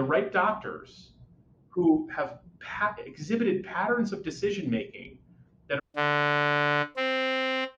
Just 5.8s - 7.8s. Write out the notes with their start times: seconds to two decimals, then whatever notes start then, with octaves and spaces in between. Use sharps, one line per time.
5.96 D3
6.97 C4